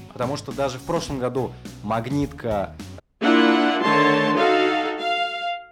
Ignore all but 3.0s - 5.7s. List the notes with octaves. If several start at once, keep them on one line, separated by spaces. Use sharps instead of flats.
A#3 D4 E4 F4 F#5
D3 D#3 A3 C#5 A5 C6
D#4 F#4 A4 F5
F5